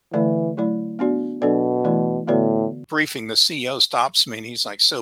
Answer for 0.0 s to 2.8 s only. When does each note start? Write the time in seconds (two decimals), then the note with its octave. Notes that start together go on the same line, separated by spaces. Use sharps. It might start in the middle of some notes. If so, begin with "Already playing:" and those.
0.14 D3 E3 A3 E4 D5
0.57 F#3 A3 E4 D5
0.99 B3 D4 F#4 D5
1.42 B2 F#3 D4 A4 D5
1.85 E3 A3 E4 D5
2.27 A2 D3 B3 F#4 B4 D5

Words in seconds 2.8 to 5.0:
briefing, the CEO stops me and he's like, So